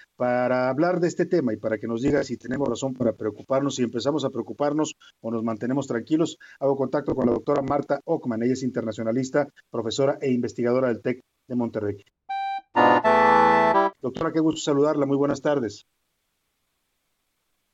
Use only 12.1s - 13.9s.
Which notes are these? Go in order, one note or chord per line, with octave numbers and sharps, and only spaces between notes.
G5
G#2 B2 B3 D4 F4 A#5
E2 E3 A3 E5 A5
G3 E4 G4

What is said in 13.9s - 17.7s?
Doctora, qué gusto saludarla. Muy buenas tardes.